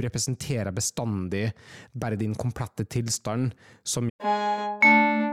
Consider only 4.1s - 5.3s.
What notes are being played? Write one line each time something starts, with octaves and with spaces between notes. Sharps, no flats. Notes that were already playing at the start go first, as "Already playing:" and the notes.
G#3 G#5
A3 D4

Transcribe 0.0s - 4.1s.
representerer bestandig bare din komplette tilstand, som